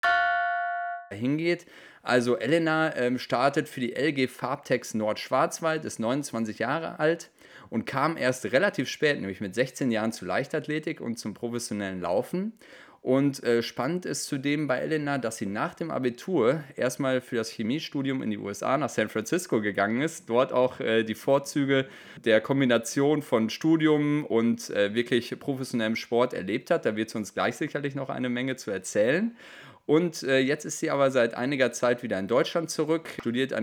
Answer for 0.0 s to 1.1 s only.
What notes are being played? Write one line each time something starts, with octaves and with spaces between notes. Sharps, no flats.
F5 C#6 F6 F#6 A6